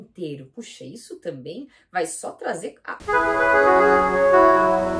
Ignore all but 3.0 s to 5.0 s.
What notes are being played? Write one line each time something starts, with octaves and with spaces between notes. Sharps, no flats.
G#4
E4 B4
G#4
C#5
B4
C#4 G#4
F#4
F#3
G#4
C#5
C#5
E4 F#4
F#3
E2